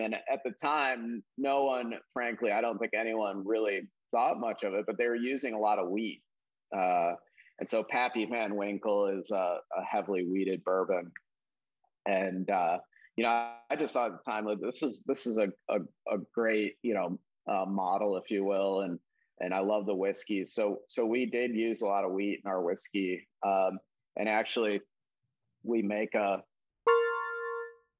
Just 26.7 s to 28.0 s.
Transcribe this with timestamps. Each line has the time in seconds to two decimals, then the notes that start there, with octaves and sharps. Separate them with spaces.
26.87 A#4 C6 C#6 F6 A6